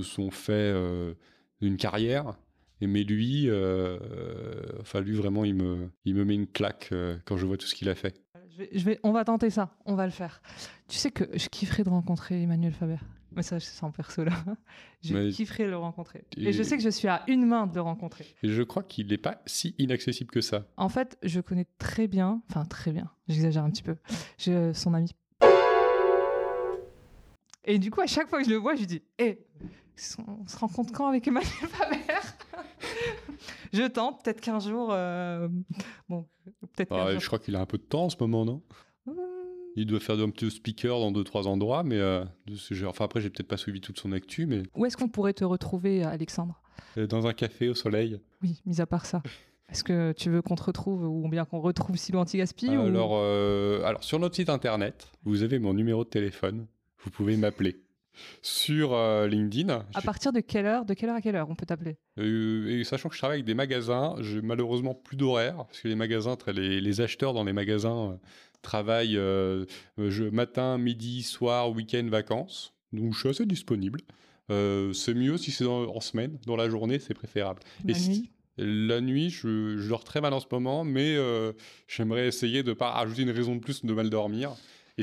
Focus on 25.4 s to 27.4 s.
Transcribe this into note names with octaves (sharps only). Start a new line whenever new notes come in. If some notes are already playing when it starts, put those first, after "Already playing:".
F#4 G4 A4 B4 C#5 F5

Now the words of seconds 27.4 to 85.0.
Et du coup, à chaque fois que je le vois, je lui dis Hé, on se rencontre quand avec Emmanuel Faber? Je tente, peut-être qu'un jour. Euh, bon, peut-être. Ah, je crois qu'il a un peu de temps en ce moment, non? Il doit faire un petit speaker dans deux trois endroits, mais euh. Enfin après, j'ai peut-être pas suivi toute son actu, mais. Où est-ce qu'on pourrait te retrouver, Alexandre? Euh, Dans un café au soleil. Oui, mis à part ça. Est-ce que tu veux qu'on te retrouve ou bien qu'on retrouve Silo Antigaspi alors, euh, alors, sur notre site internet, vous avez mon numéro de téléphone. Vous pouvez m'appeler sur euh, LinkedIn. À partir de quelle heure De quelle heure à quelle heure on peut t'appeler? Euh, et Sachant que je travaille avec des magasins, j'ai malheureusement plus d'horaire parce que les magasins, les, les acheteurs dans les magasins euh, travaillent matin, midi, soir, week-end, vacances. Donc je suis assez disponible. c'est mieux si c'est en semaine, dans la journée, c'est préférable. La nuit? La nuit, je, dors très mal en ce moment, mais j'aimerais essayer de ne pas rajouter une raison de plus de mal dormir. Et